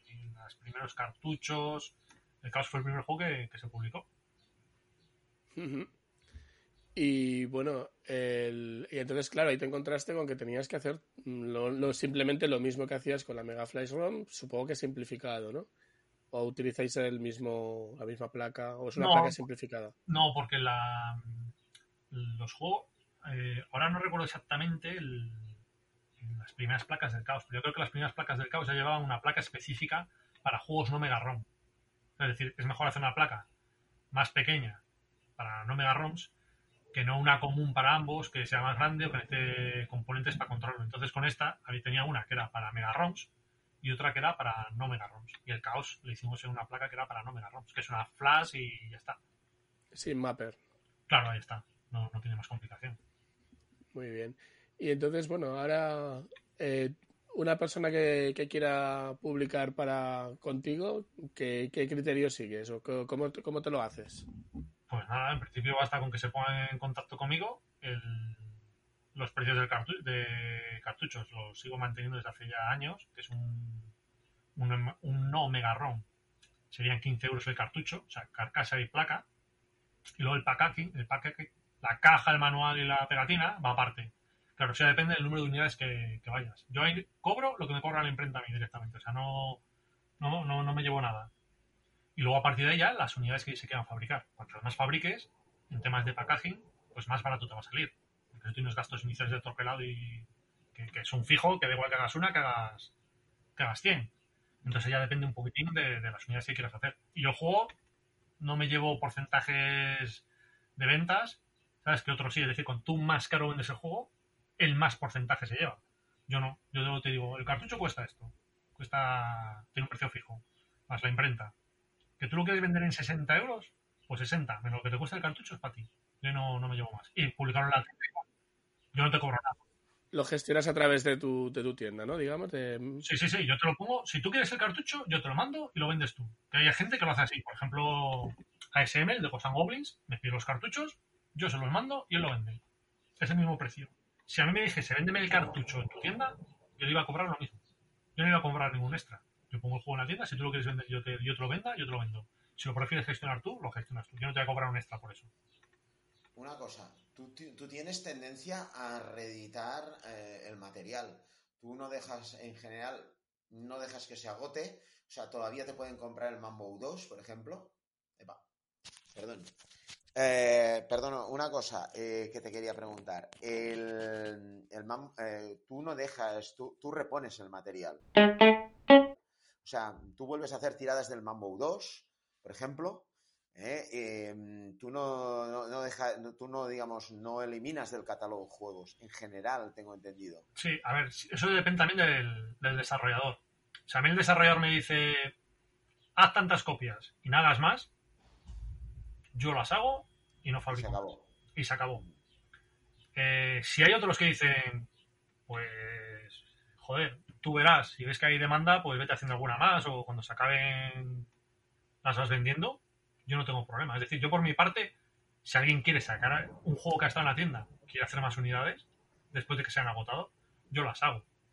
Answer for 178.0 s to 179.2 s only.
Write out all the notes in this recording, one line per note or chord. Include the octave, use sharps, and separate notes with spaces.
G#3
A3
C#4